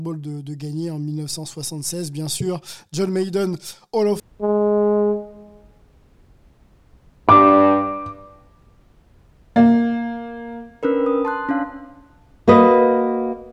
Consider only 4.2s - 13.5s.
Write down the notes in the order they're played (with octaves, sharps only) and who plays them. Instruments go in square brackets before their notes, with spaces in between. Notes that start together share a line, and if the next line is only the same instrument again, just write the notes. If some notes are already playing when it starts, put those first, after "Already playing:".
[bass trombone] G#3
[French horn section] G2 [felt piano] D6
[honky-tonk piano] A#3
[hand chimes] C#4 D4 A#4 B4
D#6
A5 C6 F#6
C#4 D4 F5
[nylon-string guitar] A#3 F#4 B4 D#5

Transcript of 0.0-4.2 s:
Bowl de, de gagné en 1976, bien sûr. John Maiden, Hall of